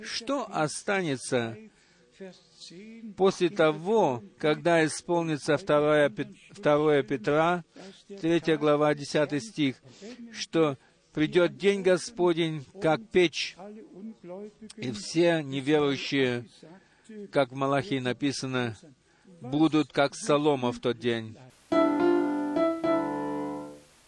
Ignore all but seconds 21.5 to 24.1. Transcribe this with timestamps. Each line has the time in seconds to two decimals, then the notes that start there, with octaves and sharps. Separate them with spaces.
21.72 C3 G3 B3 D4 E4
22.00 F4
22.56 E4
22.84 D2 D3 G3 D4 E4